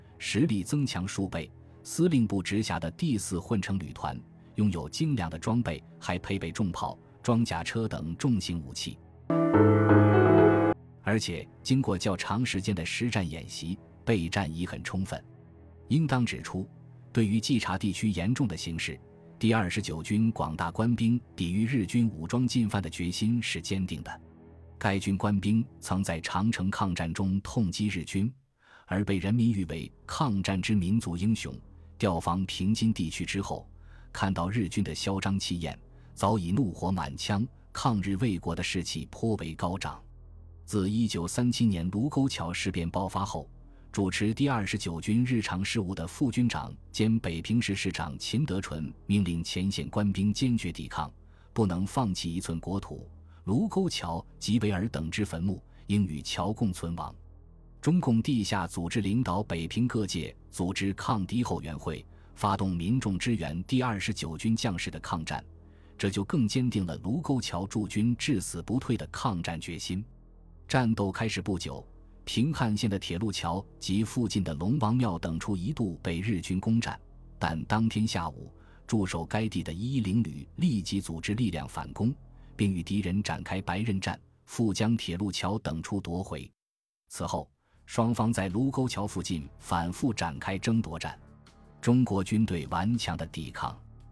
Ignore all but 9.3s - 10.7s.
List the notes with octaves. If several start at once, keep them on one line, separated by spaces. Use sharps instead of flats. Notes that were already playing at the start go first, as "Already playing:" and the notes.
Already playing: E3 D4
G#2 A4
G#2 G#4
F#4
E3
G#4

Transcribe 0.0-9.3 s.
实力增强数倍。司令部直辖的第四混成旅团。拥有精良的装备，还配备重炮、装甲车等重型武器，